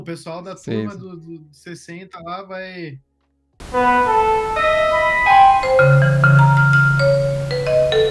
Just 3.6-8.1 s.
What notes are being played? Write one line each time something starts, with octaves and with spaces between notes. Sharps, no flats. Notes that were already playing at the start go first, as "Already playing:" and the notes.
B3
A4
D#5 E5 E6
B5
G5 G#5 C6
C5
C#3
E3
C#3
A#5
F6
F6
C#5
B4
D#5
A4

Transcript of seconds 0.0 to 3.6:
O pessoal da turma do, do 60 lá vai